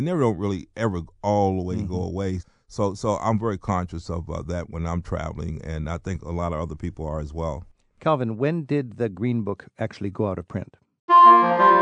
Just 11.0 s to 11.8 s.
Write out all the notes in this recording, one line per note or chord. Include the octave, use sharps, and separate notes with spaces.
F4
A#3
F3
G3 F4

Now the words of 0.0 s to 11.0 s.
never don't really ever all the way mm-hmm. go away. So, so I'm very conscious of uh, that when I'm traveling, and I think a lot of other people are as well. Calvin, when did the Green Book actually go out of print?